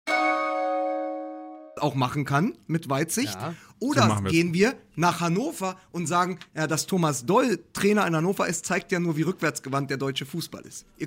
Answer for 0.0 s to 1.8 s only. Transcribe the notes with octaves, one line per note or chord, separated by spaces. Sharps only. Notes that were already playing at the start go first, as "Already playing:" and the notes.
D#4 C#5 D#5 F#5